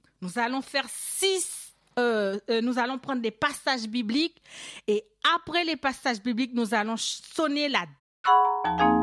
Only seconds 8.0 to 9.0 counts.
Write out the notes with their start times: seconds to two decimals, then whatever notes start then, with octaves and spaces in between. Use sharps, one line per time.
8.24 G#4 F#5 B5 C#6 E6 F#6
8.45 A#5
8.64 D#2 F3 A5
8.78 A#3 C4 D#4 G#4 F5 G#5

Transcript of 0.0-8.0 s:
Nous allons faire six euh, euh, nous allons prendre des passages bibliques et après les passages bibliques, nous allons sonner la